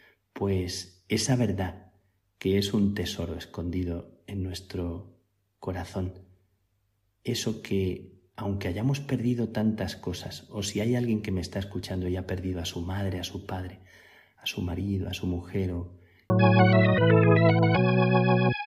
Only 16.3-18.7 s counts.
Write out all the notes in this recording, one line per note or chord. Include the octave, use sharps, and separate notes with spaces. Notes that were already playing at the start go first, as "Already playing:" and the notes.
Already playing: A2 F#3
G#5
F#5
E5
D#5
A2 E3 B4
A4
G#4
E5
F#5
F#5
B2 F#3 G#5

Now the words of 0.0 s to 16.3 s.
Pues esa verdad, que es un tesoro escondido en nuestro corazón, eso que, aunque hayamos perdido tantas cosas, o si hay alguien que me está escuchando y ha perdido a su madre, a su padre, a su marido, a su mujer, o